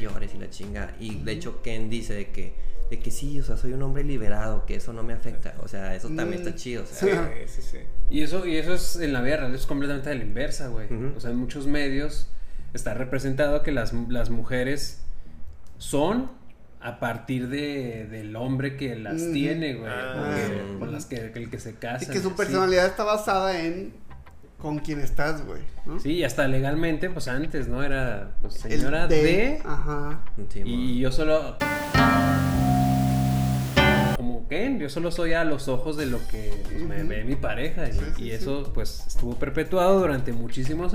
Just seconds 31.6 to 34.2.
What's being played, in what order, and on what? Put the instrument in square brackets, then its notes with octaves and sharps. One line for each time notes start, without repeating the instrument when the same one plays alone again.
[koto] D4
[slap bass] F#1 [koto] A#3 C4
[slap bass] C2
[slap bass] C#2 [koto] B2 D4 G5